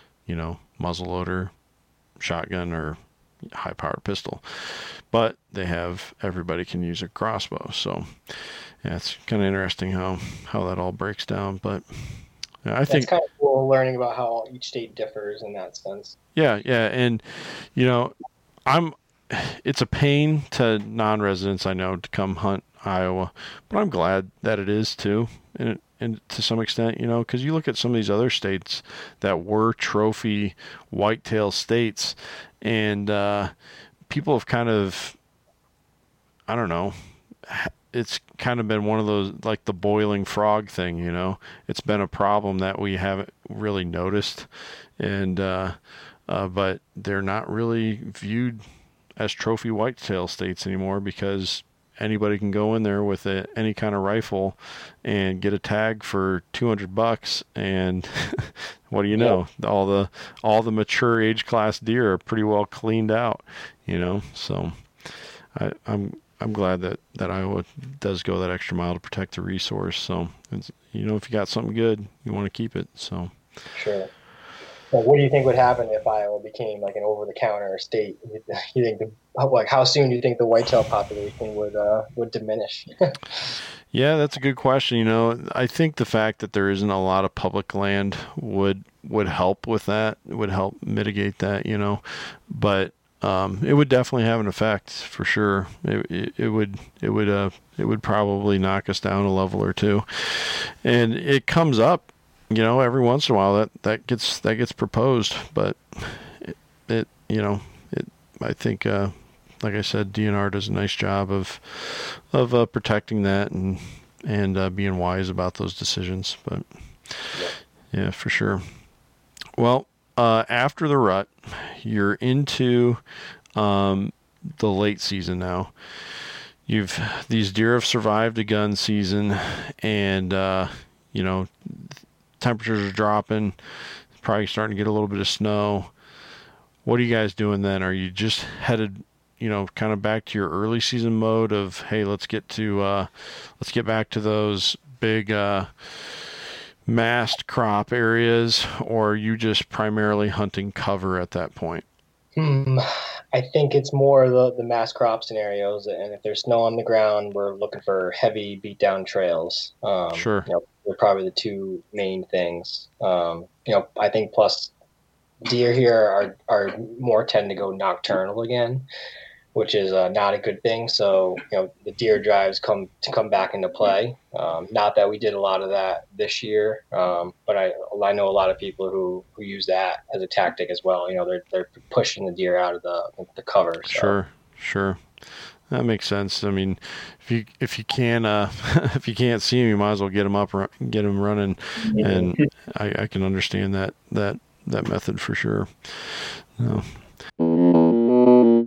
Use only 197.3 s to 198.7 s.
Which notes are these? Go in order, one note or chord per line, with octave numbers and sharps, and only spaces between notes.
E2
F2
E2
A#2
B2
B2
A#2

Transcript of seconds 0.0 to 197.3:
you know muzzleloader, shotgun, or high powered pistol, but they have everybody can use a crossbow. So yeah, it's kind of interesting how how that all breaks down, but. I think it's kind of cool learning about how each state differs in that sense. Yeah, yeah, and you know, I'm. It's a pain to non-residents I know to come hunt Iowa, but I'm glad that it is too, and and to some extent, you know, because you look at some of these other states that were trophy whitetail states, and uh, people have kind of, I don't know, it's kind of been one of those like the boiling frog thing, you know. It's been a problem that we haven't really noticed, and uh, uh, but they're not really viewed as trophy whitetail states anymore because anybody can go in there with a, any kind of rifle and get a tag for 200 bucks and what do you know yeah. all the all the mature age class deer are pretty well cleaned out you know so I, I'm I'm glad that that Iowa does go that extra mile to protect the resource so you know if you got something good you want to keep it so sure what do you think would happen if Iowa became like an over-the-counter state? You think the like how soon do you think the whitetail population would uh, would diminish? yeah, that's a good question. You know, I think the fact that there isn't a lot of public land would would help with that. Would help mitigate that. You know, but um, it would definitely have an effect for sure. It, it, it would it would uh, it would probably knock us down a level or two, and it comes up you know, every once in a while that that gets that gets proposed, but it, it you know, it I think uh, like I said, DNR does a nice job of of uh, protecting that and and uh, being wise about those decisions. But yeah, yeah for sure. Well, uh, after the rut, you're into um, the late season now. You've these deer have survived a gun season, and uh, you know temperatures are dropping, probably starting to get a little bit of snow. What are you guys doing then? Are you just headed, you know, kind of back to your early season mode of hey, let's get to uh, let's get back to those big uh, mast crop areas, or are you just primarily hunting cover at that point? Hmm. I think it's more the the mast crop scenarios, and if there's snow on the ground, we're looking for heavy beat down trails. Um, sure. You know, they're probably the two main things. Um, you know, I think plus deer here are are more tend to go nocturnal again, which is uh, not a good thing. So you know, the deer drives come to come back into play. Um, not that we did a lot of that this year, um, but I I know a lot of people who who use that as a tactic as well. You know, they're they're pushing the deer out of the the cover. So. Sure, sure. That makes sense. I mean, if you if you can uh, if you can't see him, you might as well get him up, get him running, and I, I can understand that that that method for sure. No.